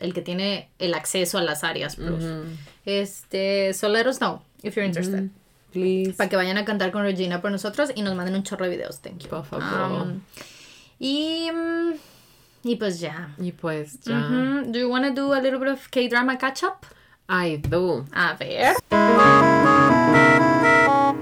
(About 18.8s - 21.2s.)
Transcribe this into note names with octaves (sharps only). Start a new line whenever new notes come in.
G#3 E4
A#3
G#4 C#5
C#3
E4
D#3 G#4 C#5
C#3
B2 E4
D#3
C#3 A#4 E5
E4
A#4 E5
C#4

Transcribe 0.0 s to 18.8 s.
el que tiene el acceso a las áreas plus. Este, so let us know if you're interested. Please. Para que vayan a cantar con Regina por nosotros y nos manden un chorro de videos, thank you. Por favor. Um, y, mm, y pues ya. Y pues ya. Ujú. Do you want to do a little bit of K-drama catch up? I do. A ver.